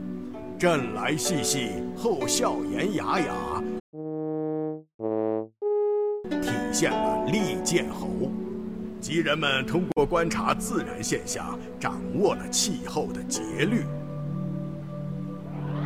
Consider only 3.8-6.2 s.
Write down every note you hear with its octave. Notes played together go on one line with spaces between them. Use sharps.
D#3
A2
G#4